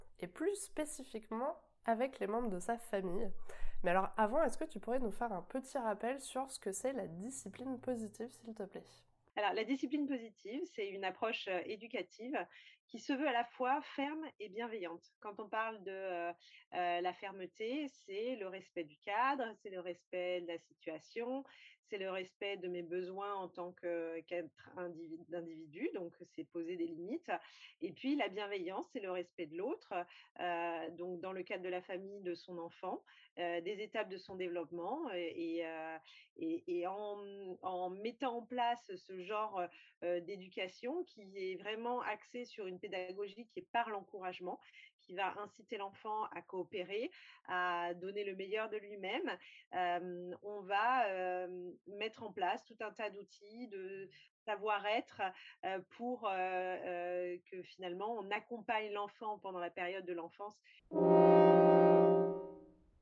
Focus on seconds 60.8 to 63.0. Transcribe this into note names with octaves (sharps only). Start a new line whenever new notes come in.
F3 F#3 D4 D#4 G4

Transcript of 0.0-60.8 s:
et plus spécifiquement avec les membres de sa famille. Mais alors avant, est-ce que tu pourrais nous faire un petit rappel sur ce que c'est la discipline positive, s'il te plaît? Alors, la discipline positive, c'est une approche éducative qui se veut à la fois ferme et bienveillante. Quand on parle de la fermeté, c'est le respect du cadre, c'est le respect de la situation, c'est le respect de mes besoins en tant qu'être d'individu, donc c'est poser des limites. Et puis la bienveillance, c'est le respect de l'autre, donc dans le cadre de la famille, de son enfant, des étapes de son développement, et, en, en, mettant en place ce genre d'éducation qui est vraiment axé sur une pédagogie qui est par l'encouragement, qui va inciter l'enfant à coopérer, à donner le meilleur de lui-même. on va mettre en place tout un tas d'outils, de savoir-être pour que finalement on accompagne l'enfant pendant la période de l'enfance